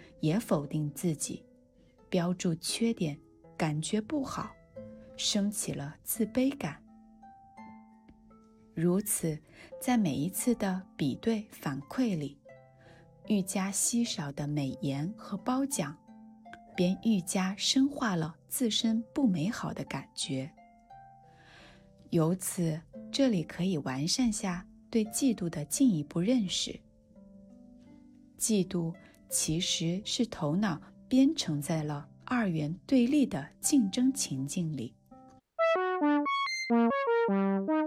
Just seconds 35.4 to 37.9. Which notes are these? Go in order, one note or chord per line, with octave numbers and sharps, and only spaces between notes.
E5
F#4
D4
C#6
C7
A#3
C#5
A#4
G3
D#4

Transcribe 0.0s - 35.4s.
也否定自己。标注缺点，感觉不好，升起了自卑感。如此，在每一次的比对反馈里，愈加稀少的美言和褒奖，便愈加深化了自身不美好的感觉。由此，这里可以完善下对嫉妒的进一步认识。嫉妒其实是头脑。编程在了二元对立的竞争情境里，